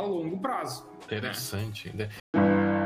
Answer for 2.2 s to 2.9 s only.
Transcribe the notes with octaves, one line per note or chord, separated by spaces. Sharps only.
G1 G2 E3